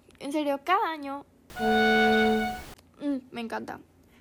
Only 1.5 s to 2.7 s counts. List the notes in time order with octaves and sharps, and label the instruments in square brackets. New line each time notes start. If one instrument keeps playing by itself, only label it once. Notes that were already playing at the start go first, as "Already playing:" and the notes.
[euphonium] A3 [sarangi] F#5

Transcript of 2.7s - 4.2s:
mm, me encanta.